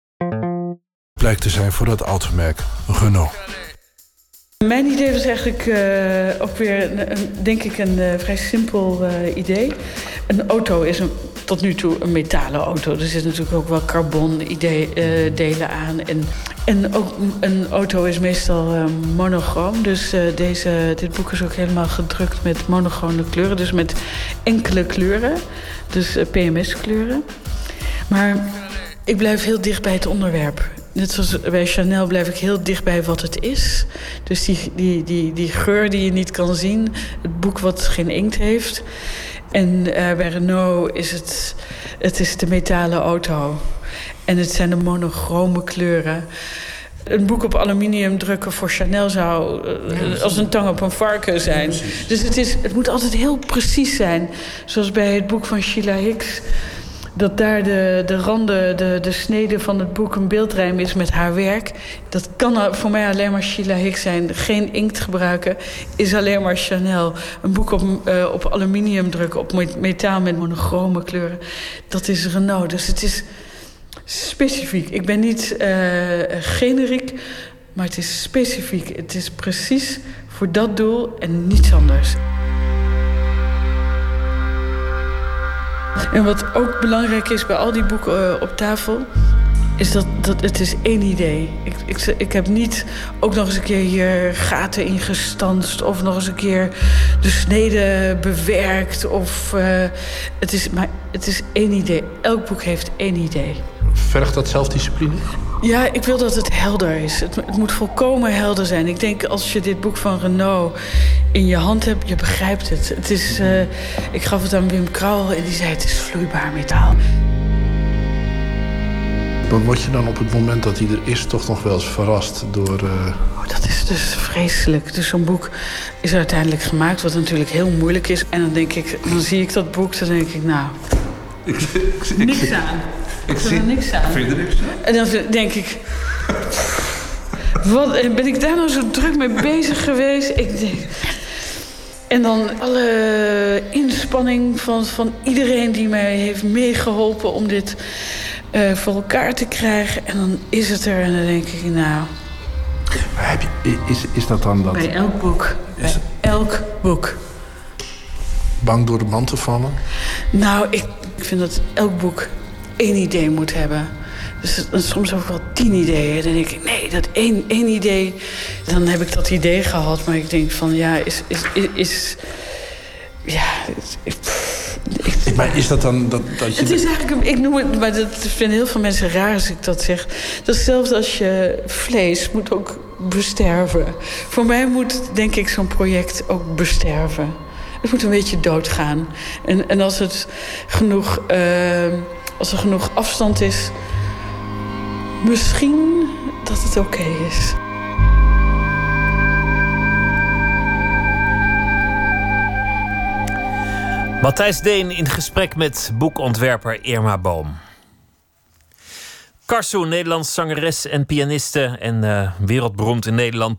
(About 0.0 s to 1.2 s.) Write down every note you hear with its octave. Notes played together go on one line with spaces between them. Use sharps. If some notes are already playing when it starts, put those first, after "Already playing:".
F3
A2
F3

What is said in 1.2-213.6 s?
blijkt te zijn voor dat automerk Renault. Mijn idee was eigenlijk uh, ook weer, denk ik, een uh, vrij simpel uh, idee. Een auto is een, tot nu toe een metalen auto. Er zit natuurlijk ook wel carbon idee, delen aan. En, en ook een auto is meestal monochroom. Dus deze, dit boek is ook helemaal gedrukt met monochrome kleuren. Dus met enkele kleuren. Dus PMS-kleuren. Maar ik blijf heel dicht bij het onderwerp net zoals bij Chanel blijf ik heel dicht bij wat het is. Dus die, die, die, die geur die je niet kan zien. Het boek wat geen inkt heeft. En uh, bij Renault is het, het is de metalen auto. En het zijn de monochrome kleuren. Een boek op aluminium drukken voor Chanel zou uh, als een tang op een varken zijn. dus het, is, het moet altijd heel precies zijn. Zoals bij het boek van Sheila Hicks dat daar de, de randen, de, de snede van het boek een beeldrijm is met haar werk. Dat kan voor mij alleen maar Sheila Hicks zijn. Geen inkt gebruiken is alleen maar Chanel. Een boek op, uh, op aluminium drukken, op metaal met monochrome kleuren. Dat is Renault. Dus het is specifiek. Ik ben niet uh, generiek, maar het is specifiek. Het is precies voor dat doel en niets anders. En wat ook belangrijk is bij al die boeken uh, op tafel... is dat, dat het is één idee. Ik, ik, ik heb niet ook nog eens een keer hier gaten ingestanst... of nog eens een keer de snede bewerkt. Of, uh, het, is, maar het is één idee. Elk boek heeft één idee. Vergt dat zelfdiscipline? Ja, ik wil dat het helder is. Het, het, moet volkomen helder zijn. Ik denk als je dit boek van Renault in je hand hebt, je begrijpt het. het is, uh, ik gaf het aan Wim Krauwel en die zei het is vloeibaar metaal. Dan word je dan op het moment dat hij er is toch nog wel eens verrast door... Uh... Oh, dat is dus vreselijk. Dus zo'n boek is uiteindelijk gemaakt, wat natuurlijk heel moeilijk is. En dan denk ik, dan zie ik dat boek, dan denk ik, nou... Ik, ik, niks aan. Ik zie er niks aan. Vind je er niks aan? En dan denk ik... Wat, ben ik daar nou zo druk mee bezig geweest? Ik denk... En dan alle inspanning van, van iedereen die mij heeft meegeholpen om dit uh, voor elkaar te krijgen. En dan is het er en dan denk ik, nou... Maar heb je, is, is dat dan dat... Bij elk boek. Bij elk boek. bang door de mand te vallen? Nou, ik, ik vind dat elk boek één idee moet hebben. Dus soms ook wel tien ideeën. Dan denk ik, nee, dat één, één idee... Dan heb ik dat idee gehad. Maar ik denk van, ja, is... is, is, is ja, ik, ik, maar is dat dan dat, dat je... Het is eigenlijk, ik noem het, maar dat vinden heel veel mensen raar als ik dat zeg. Dat zelfs als je vlees moet ook besterven. Voor mij moet, denk ik, zo'n project ook besterven. Het moet een beetje doodgaan. En, en als het genoeg, uh, als er genoeg afstand is, misschien dat het oké okay is. Matthijs Deen in gesprek met boekontwerper Irma Boom. Karsu, Nederlands zangeres en pianiste en uh, wereldberoemd in Nederland,